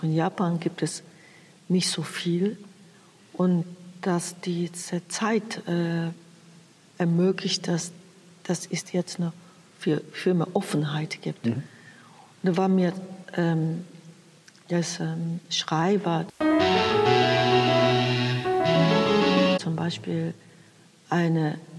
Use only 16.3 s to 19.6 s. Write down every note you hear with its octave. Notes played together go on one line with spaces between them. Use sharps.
D#4
E4
F#2 F#4
A2 A4
G#4
B2 F#4
E4
F#4
F#4
E4
F#4
F#4
E4
E3
C#4
G#3
A4
G#3 G#4
F#3 C#4
F#3 C#4